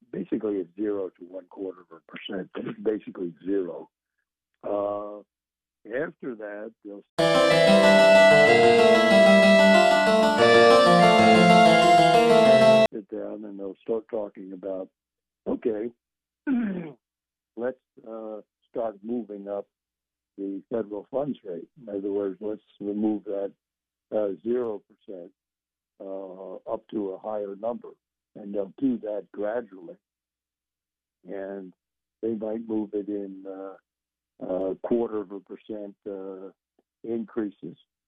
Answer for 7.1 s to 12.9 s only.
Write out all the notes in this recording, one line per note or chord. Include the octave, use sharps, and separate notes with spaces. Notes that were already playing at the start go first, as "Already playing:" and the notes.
E3 D5
C4
E3 E5
G3
D4 E5
D4
D4
D3
A#2 F5
A#2
A3 E5
E4
G3
G3
G3
D4
F4
D4
A3
D4
A#2 D5
A#2
C4
F3
A3 F5
A2
F3
A3
E3
F4
E3
A#3
A3 E5
C3
A3